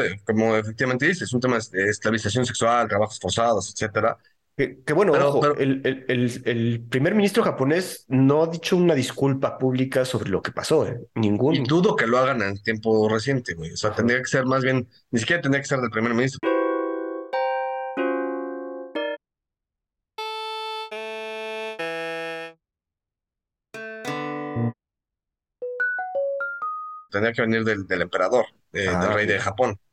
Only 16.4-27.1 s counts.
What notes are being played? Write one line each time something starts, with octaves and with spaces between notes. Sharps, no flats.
E4 F#4 G4 B4 C5 C#6
C5 G5 A#5
C#4 F4 F#4 C5
D#4 A#4 D5
A4
A3
E3
A3
D3 B3
A#2
B4
F#6
F#5
C#5
F6
D#6